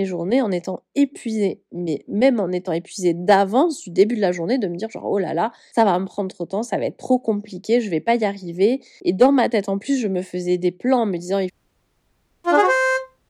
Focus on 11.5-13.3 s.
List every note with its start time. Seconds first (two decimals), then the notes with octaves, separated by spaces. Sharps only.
12.47 F4
12.52 D4
12.57 G#4
12.62 F#4
12.68 C5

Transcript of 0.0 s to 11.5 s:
journées en étant épuisée. Mais même en étant épuisée d'avance du début de la journée, de me dire genre, oh là là, ça va me prendre trop de temps, ça va être trop compliqué, je vais pas y arriver. Et dans ma tête, en plus, je me faisais des plans en me disant, il